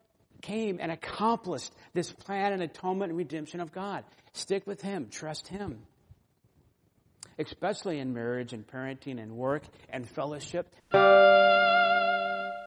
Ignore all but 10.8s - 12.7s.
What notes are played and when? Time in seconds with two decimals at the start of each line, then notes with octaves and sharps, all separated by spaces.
10.94 G3 F5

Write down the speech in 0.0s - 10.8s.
came and accomplished this plan and atonement and redemption of God. Stick with Him. Trust Him. Especially in marriage and parenting and work and fellowship.